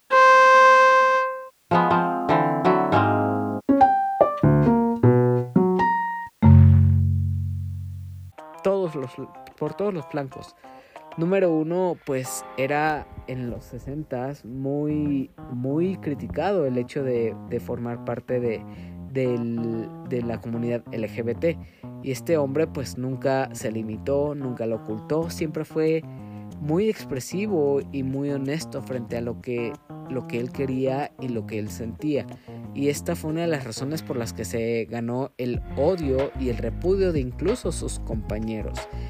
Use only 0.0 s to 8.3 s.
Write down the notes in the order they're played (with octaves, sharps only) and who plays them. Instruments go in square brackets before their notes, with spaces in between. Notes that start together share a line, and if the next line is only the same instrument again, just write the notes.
[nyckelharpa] C5
[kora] F3 G#3 B3
F3 C4
D3 E3 C4
D3 F#3 E4
G#2 G#3 A#3 C4
[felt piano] C#4
G5
D5
D2
A#3
B2
F#3
A#5
[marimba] F#2 C#3 A3